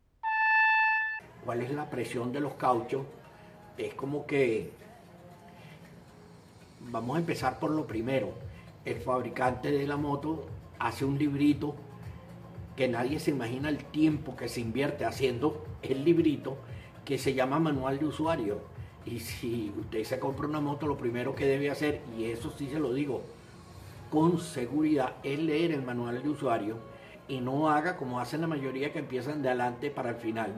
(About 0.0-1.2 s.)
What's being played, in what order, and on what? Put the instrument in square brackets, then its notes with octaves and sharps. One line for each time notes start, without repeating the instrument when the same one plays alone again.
[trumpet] A5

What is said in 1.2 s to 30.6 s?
cuál es la presión de los cauchos, es como que vamos a empezar por lo primero. El fabricante de la moto hace un librito que nadie se imagina el tiempo que se invierte haciendo el librito que se llama manual de usuario. Y si usted se compra una moto, lo primero que debe hacer, y eso sí se lo digo con seguridad, es leer el manual de usuario y no haga como hacen la mayoría que empiezan de adelante para el final.